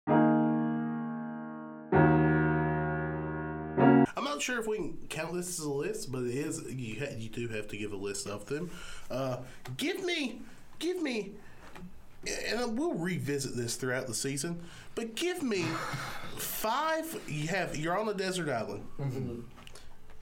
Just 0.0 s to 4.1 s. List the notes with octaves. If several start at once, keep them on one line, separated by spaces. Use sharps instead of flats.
D#3 A#3 D#4 G#4
D#2 D#3 F#3
C#3 F#3 A#3 C#4 F#4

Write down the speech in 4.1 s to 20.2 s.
I'm not sure if we can count this as a list, but it is. You ha- you do have to give a list of them. Uh, give me, give me, and we'll revisit this throughout the season. But give me five. You have you're on a desert island.